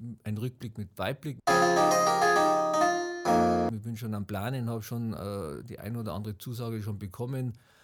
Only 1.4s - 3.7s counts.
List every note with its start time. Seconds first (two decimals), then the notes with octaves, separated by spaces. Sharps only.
1.47 C#3 F3 C4 F4 G#4
1.62 F4
1.76 D#4 G4
1.91 C5 D#5
2.07 G4 A#4
2.22 F4 G#4
2.36 D#4 G4
2.74 D#4
2.81 F4
3.25 F2 D#3 A#3